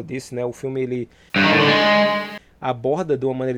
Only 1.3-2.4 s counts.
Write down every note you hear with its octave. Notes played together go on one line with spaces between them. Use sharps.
G2
D#3
A2
D3
G#3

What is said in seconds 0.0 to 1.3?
disse, né, o filme ele